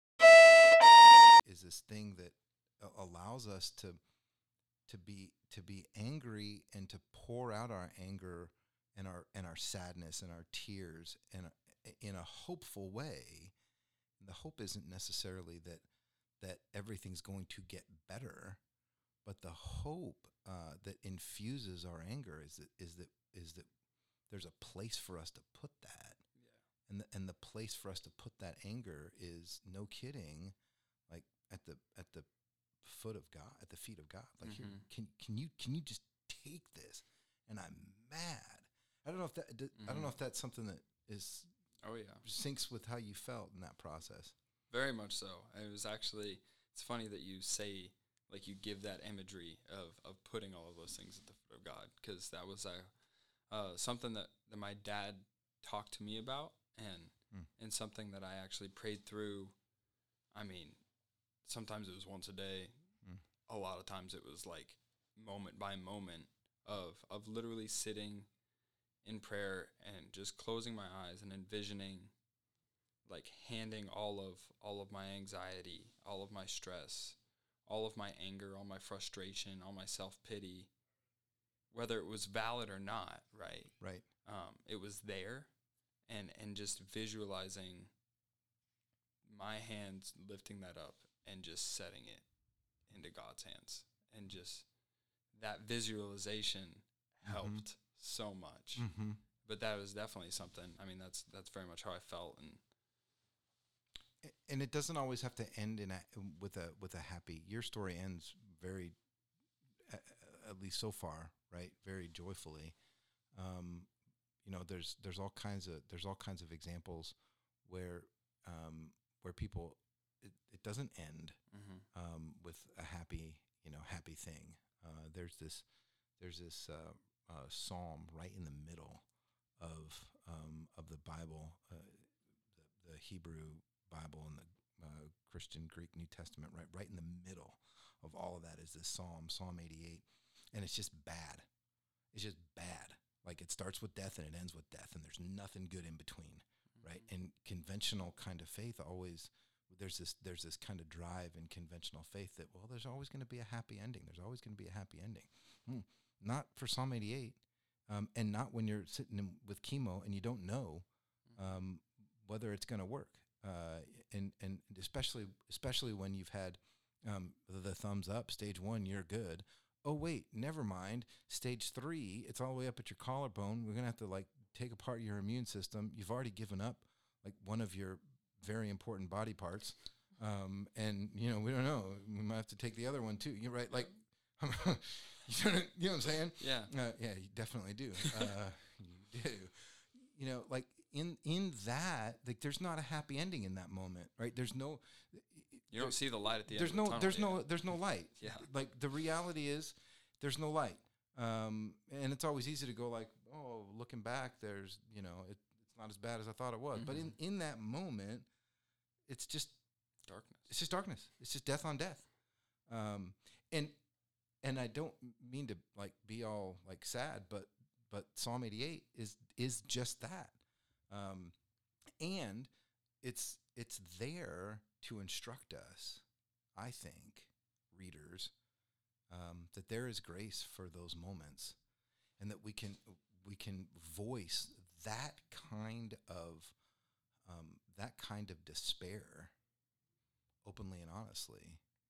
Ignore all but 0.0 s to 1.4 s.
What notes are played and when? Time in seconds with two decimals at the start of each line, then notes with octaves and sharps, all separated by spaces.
0.22 E5
0.82 A#5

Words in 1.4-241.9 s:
is this thing that allows us to to be to be angry and to pour out our anger and our and our sadness and our tears in a, in a hopeful way. And the hope isn't necessarily that that everything's going to get better, but the hope uh, that infuses our anger is that is that is that there's a place for us to put that. And the, and the place for us to put that anger is no kidding, like at the at the foot of God, at the feet of God. Like here, can can you can you just take this? And I'm mad. I don't know if that I don't know if that's something that is Oh yeah. syncs with how you felt in that process. Very much so. It was actually it's funny that you say like you give that imagery of of putting all of those things at the foot of God because that was a uh, something that, that my dad talked to me about and and something that I actually prayed through. I mean, sometimes it was once a day. A lot of times it was like moment by moment of of literally sitting in prayer and just closing my eyes and envisioning like handing all of all of my anxiety, all of my stress, all of my anger, all my frustration, all my self-pity whether it was valid or not, right? Right. um, it was there and and just visualizing my hands lifting that up and just setting it into God's hands and just that visualization helped so much Mm-hmm. but that was definitely something I mean that's that's very much how I felt and and it doesn't always have to end in a with a with a happy. Your story ends very, at least so far, right? Very joyfully. Um, you know, there's there's all kinds of there's all kinds of examples where um, where people it, it doesn't end um, with a happy you know happy thing. Uh, there's this there's this uh, uh, psalm right in the middle of um, of the Bible, uh, the, the Hebrew Bible and the uh, Christian Greek New Testament. Right, right in the middle of all of that is this psalm, Psalm 88, and it's just bad. It's just bad. Like it starts with death and it ends with death, and there's nothing good in between, right? And conventional kind of faith always there's this there's this kind of drive in conventional faith that well, there's always going to be a happy ending. There's always going to be a happy ending. Hmm. Not for Psalm 88, um, and not when you're sitting in, with chemo and you don't know um, whether it's going to work. Uh, and and especially especially when you've had um, the, the thumbs up, stage one, you're good. Oh wait, never mind. Stage three, it's all the way up at your collarbone. We're gonna have to like take apart your immune system. You've already given up like one of your very important body parts, um, and you know we don't know. We might have to take the other one too. You're right. Like, you know, you know what I'm saying? Yeah. Uh, yeah, you definitely do. Uh, you do. You know, like in in that, like there's not a happy ending in that moment, right? There's no you don't see the light at the there's end of the no tunnel there's no there's no light. Yeah. Like the reality is there's no light. Um, and it's always easy to go like, oh, looking back, there's you know, it, it's not as bad as I thought it was. But in in that moment, it's just darkness it's just darkness. It's just death on death. Um, and and I don't mean to like be all like sad, but but Psalm 88 is is just that. Um, and it's it's there to instruct us, I think, readers, um, that there is grace for those moments, and that we can we can voice that kind of um, that kind of despair openly and honestly